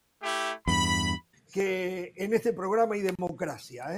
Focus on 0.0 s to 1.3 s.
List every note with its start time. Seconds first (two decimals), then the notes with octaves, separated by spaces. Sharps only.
0.23 A3 E4 G4
0.67 E2 G2 B5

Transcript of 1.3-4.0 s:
que en este programa hay democracia.